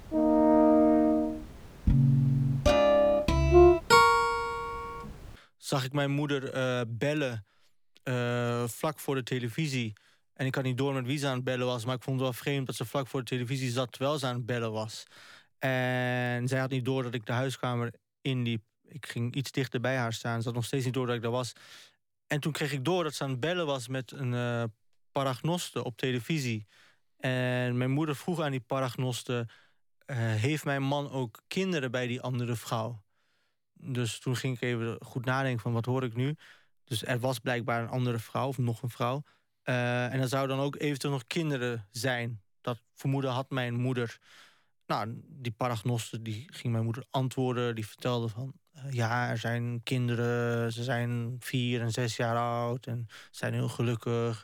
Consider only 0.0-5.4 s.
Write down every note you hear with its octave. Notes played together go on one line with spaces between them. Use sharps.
A#3 D#4
A#2 C#3
G#2 C#4 F4 D5
C#2 E4
F4
A#4 C#6